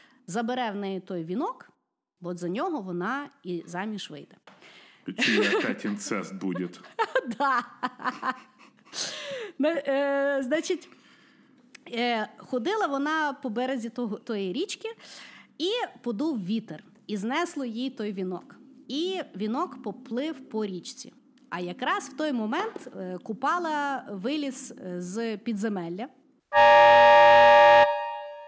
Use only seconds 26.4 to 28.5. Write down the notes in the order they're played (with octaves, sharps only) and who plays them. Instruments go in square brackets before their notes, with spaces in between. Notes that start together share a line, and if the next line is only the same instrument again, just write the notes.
[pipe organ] D5 G#5 A#5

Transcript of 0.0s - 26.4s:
забере в неї той вінок, от за нього вона і заміж вийде. Чи інцест буде? Да. Е, значить, е, ходила вона по березі тої річки і подув вітер, і знесло їй той вінок. І вінок поплив по річці. А якраз в той момент е, Купала виліз е, з підземелля,